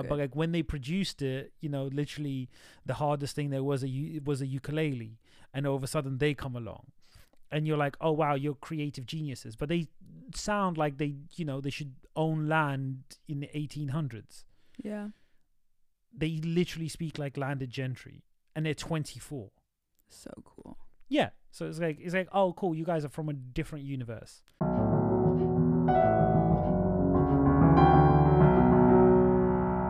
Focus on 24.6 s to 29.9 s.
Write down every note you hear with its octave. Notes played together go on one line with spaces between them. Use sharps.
B1
A2
B1
F#3
E2
B2
E2
F#3
A1 F#5
E5
A2 F#5
A1
E3
F#1
F#2
F#3
C#3
D2
C#3
D2
E3
D2 G5
D3
D2
F#3
B1
B2
B1
F#3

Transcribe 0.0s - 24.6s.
but like when they produced it, you know, literally the hardest thing there was a was a ukulele, and all of a sudden they come along, and you're like, oh wow, you're creative geniuses. But they sound like they, you know, they should own land in the 1800s. Yeah. They literally speak like landed gentry, and they're 24. So cool. Yeah, so it's like it's like, oh cool, you guys are from a different universe.